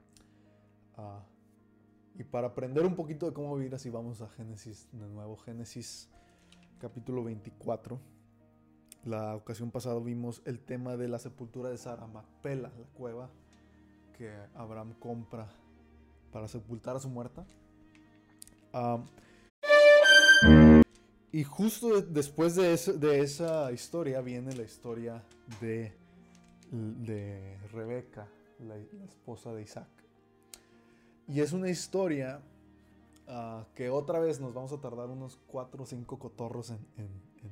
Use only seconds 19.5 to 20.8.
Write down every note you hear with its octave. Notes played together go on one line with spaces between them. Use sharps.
D5
G6
D#2